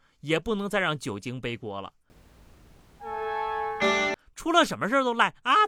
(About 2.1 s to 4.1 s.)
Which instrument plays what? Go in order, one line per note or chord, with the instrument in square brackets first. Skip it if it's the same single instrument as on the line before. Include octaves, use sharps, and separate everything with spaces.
[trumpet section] A3 A4 G#5
[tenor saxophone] G3 [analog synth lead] A3 [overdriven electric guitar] D4 [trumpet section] G4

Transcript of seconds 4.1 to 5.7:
出了什么事儿都赖啊！